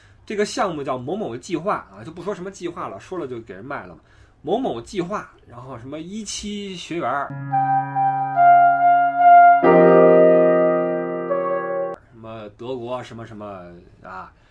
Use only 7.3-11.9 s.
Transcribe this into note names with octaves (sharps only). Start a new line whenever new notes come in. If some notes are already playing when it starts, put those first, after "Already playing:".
Already playing: C#3
G5
G5
F5
F5
F5
F3 C4 G4 A#4 D#5
C#5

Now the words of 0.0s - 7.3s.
这个项目叫某某计划啊，就不说什么计划了，说了就给人卖了嘛。某某计划，然后什么一期学员，